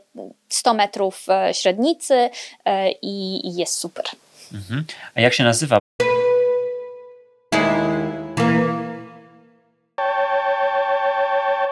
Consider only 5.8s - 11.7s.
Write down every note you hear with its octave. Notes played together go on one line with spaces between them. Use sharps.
B4
D#2 G#3 E4
E3 A#3
C#5 G5 A5